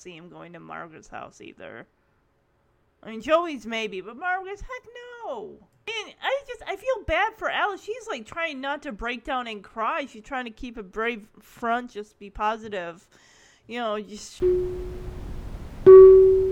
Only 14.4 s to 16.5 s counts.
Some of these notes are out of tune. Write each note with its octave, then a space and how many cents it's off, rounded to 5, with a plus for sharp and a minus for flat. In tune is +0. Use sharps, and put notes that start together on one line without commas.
F#4 -30
F#4 +45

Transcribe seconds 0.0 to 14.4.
see him going to Margaret's house either. I mean, Joey's maybe, but Margaret's, heck no. And I just, I feel bad for Alice. She's like trying not to break down and cry. She's trying to keep a brave front, just be positive. You know, just